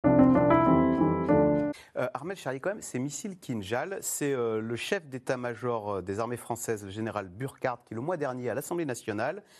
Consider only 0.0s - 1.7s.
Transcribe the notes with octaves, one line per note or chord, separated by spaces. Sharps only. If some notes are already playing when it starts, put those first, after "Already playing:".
C2 C3 F3 D4
C4
C2 C3 F3 D4
E4
F2 E3 G3 C4
F2 E3 G3 C4
D2 D3 F3 A3 D4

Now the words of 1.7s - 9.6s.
Euh, Armel Charrier, quand même, ces missiles Kinjal, c'est euh, le chef d'état-major euh, des armées françaises, le général Burkhardt, qui le mois dernier à l'Assemblée nationale